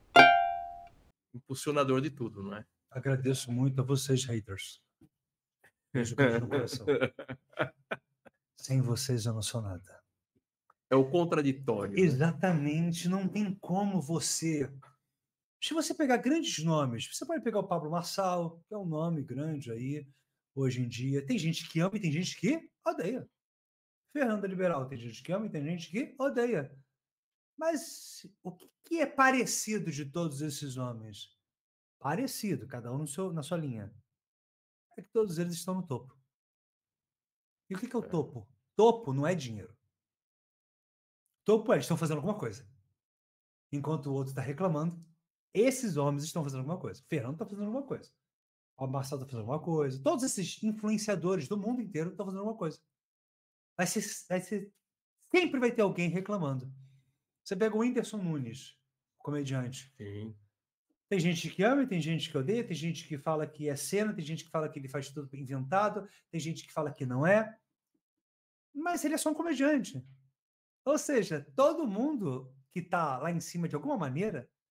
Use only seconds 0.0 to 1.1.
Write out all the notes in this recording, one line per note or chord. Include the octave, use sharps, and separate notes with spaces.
F5 G5